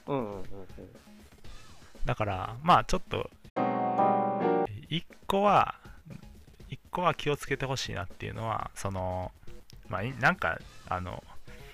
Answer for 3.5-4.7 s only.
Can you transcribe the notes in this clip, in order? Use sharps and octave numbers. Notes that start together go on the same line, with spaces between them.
B2 F#3 G#3 C4 D#4
B2 G3 G#3 C4 D#4
F3 A#3 D4 F#4 A#4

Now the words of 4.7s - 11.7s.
一個は、一個は気をつけてほしいなっていうのは、その、まあいなんか、あの、